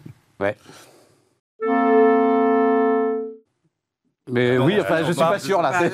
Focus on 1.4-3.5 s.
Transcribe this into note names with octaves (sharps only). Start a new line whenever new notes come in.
A#3 C4 A4